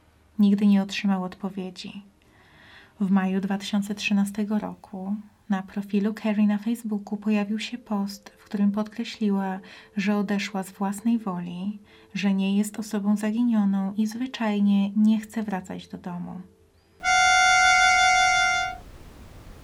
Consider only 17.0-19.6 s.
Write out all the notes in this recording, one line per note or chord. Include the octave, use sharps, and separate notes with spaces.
F5 F#5